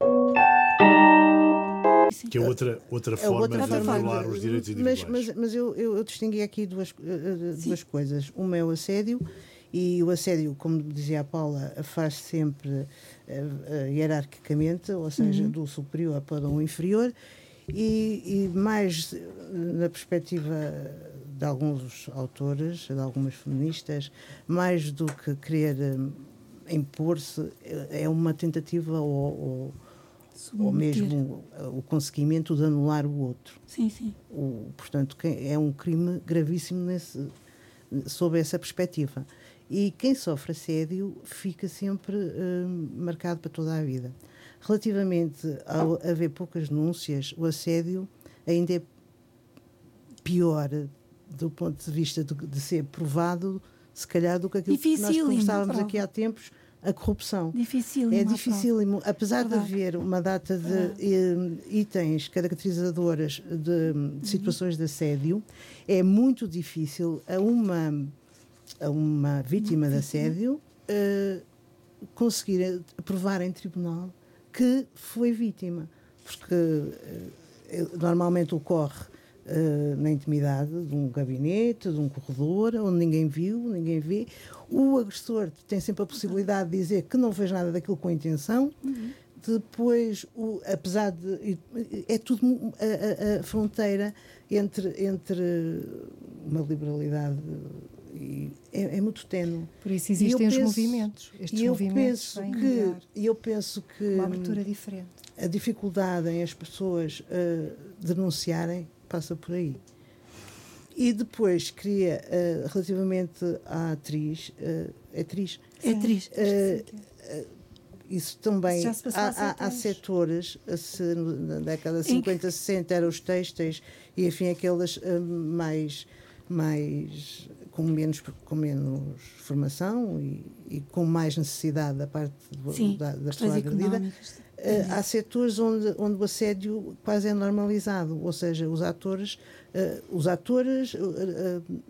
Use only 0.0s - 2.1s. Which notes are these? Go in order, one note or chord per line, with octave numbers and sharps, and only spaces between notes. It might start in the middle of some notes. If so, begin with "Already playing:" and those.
B3 C#5
F#5 G5 A5
G3 D#4 G4 A5 A#5
E4 G#4 C5